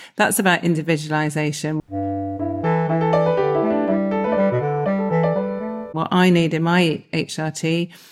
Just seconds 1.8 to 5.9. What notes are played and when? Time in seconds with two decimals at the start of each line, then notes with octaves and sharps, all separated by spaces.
1.90 G2
2.39 G2 E4
2.63 E3 A4
2.88 E3 E4
3.01 A4
3.13 D5
3.26 B4
3.37 D3 G4
3.54 E4
3.62 A3
3.70 D4
3.88 G3 E4
4.11 A4
4.24 B4
4.27 A3
4.32 D5
4.37 G3 B4
4.51 B2
4.61 D3
4.86 G3 D5
4.98 A4
5.10 E3 A4
5.23 D5
5.35 G3 B4
5.60 A3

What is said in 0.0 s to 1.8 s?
that's about individualization.